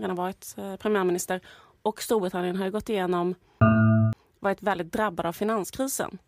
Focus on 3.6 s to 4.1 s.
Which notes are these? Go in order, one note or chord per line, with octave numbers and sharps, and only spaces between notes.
A2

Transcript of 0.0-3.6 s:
redan varit eh, premiärminister. Och Storbritannien har ju gått igenom,